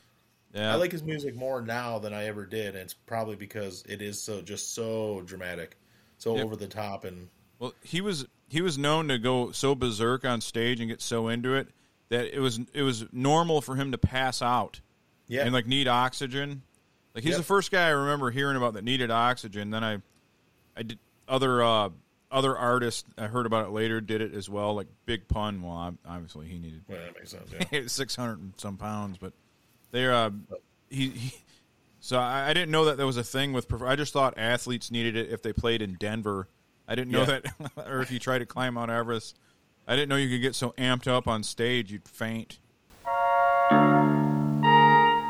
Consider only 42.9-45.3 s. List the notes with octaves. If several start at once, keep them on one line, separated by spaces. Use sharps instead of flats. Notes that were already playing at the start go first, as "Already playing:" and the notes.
C#5 F5 A#5
D2
G#4 A#4 A#5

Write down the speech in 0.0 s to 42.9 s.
yeah. I like his music more now than I ever did, and it's probably because it is so just so dramatic, so Yep. over the top, and Well, he was he was known to go so berserk on stage and get so into it that it was it was normal for him to pass out yeah, and like need oxygen. Like he's Yep. the first guy I remember hearing about that needed oxygen. Then I, I did other uh, other artists. I heard about it later. Did it as well. Like Big Pun. Well, obviously he needed well, that makes sense. Yeah. six hundred and some pounds, but they're uh, he, he. So I, I didn't know that there was a thing with. I just thought athletes needed it if they played in Denver. I didn't know Yeah. that, or if you try to climb Mount Everest. I didn't know you could get so amped up on stage you'd faint.